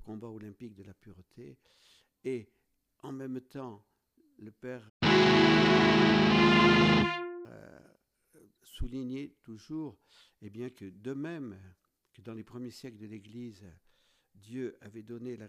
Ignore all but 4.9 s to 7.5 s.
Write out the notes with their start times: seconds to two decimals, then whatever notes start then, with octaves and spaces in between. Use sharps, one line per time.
5.03 D#2 G#3 E4 F#4
6.33 F4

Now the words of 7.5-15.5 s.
euh, souligner toujours eh bien, que de même que dans les premiers siècles de l'Église, Dieu avait donné la